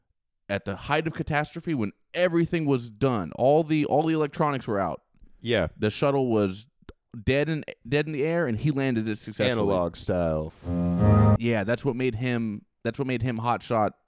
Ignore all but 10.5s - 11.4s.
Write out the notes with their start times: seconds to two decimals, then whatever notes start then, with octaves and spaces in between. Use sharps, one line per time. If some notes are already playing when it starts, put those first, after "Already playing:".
10.64 F2
10.98 D#2 G#2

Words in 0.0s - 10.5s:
at the height of catastrophe when everything was done all the all the electronics were out Yeah. the shuttle was dead in dead in the air and he landed it successfully Analog style.